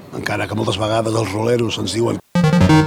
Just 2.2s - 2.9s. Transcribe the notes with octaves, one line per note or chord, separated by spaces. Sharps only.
F3
D#3
F3
F#2 F#3
D#3 D#4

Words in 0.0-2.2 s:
encara que moltes vegades els roleros ens diuen